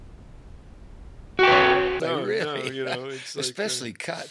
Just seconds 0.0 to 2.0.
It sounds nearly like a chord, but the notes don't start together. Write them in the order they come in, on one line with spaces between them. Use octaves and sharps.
F#4 G5 B4 C#5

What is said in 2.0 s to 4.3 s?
they? no, Really? no, you know, it's like, uh, especially cu-